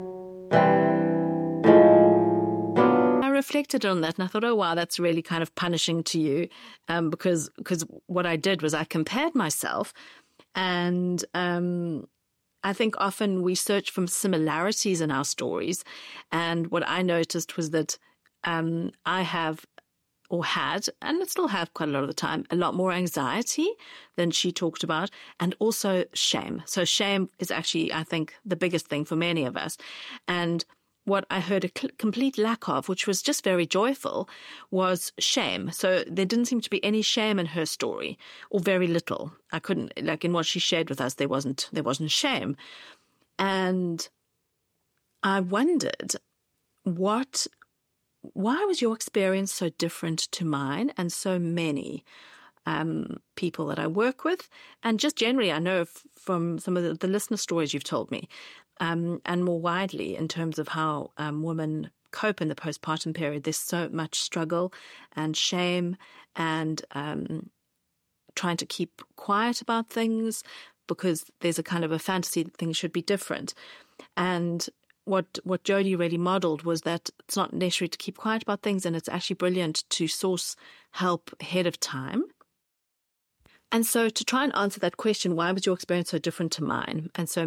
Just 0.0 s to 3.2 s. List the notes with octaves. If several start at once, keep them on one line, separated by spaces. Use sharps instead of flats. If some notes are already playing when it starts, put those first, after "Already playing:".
Already playing: F#3
G2 E3 G3 C4
A2 F3 G#3
F#3 B3 D4 F4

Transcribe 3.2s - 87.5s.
I reflected on that and I thought, oh wow, that's really kind of punishing to you. Um, because, because what I did was I compared myself and, um, I think often we search for similarities in our stories. And what I noticed was that, um, I have or had, and still have quite a lot of the time, a lot more anxiety than she talked about, and also shame. So shame is actually, I think, the biggest thing for many of us. And what I heard a cl- complete lack of, which was just very joyful, was shame. So there didn't seem to be any shame in her story, or very little. I couldn't, like in what she shared with us, there wasn't, there wasn't shame. And I wondered what why was your experience so different to mine and so many um, people that I work with? And just generally, I know from some of the, the listener stories you've told me, um, and more widely in terms of how um, women cope in the postpartum period, there's so much struggle and shame and um, trying to keep quiet about things because there's a kind of a fantasy that things should be different. And what what Jody really modeled was that it's not necessary to keep quiet about things, and it's actually brilliant to source help ahead of time. And so, to try and answer that question, why was your experience so different to mine and so